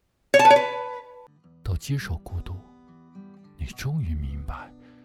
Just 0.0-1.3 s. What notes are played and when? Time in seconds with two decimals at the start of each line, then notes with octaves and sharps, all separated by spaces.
0.34 C#5
0.39 A5
0.45 B4
0.50 C#5
0.56 B4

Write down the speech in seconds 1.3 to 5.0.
到接受孤独，你终于明白。